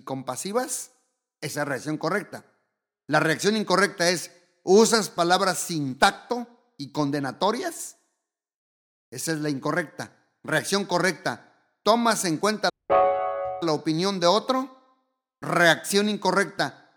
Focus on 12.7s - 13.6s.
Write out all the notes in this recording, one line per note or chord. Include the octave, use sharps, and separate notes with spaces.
G#4 C#5 E5 F#5 C#6 D#6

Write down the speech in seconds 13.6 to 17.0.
la opinión de otro? Reacción incorrecta.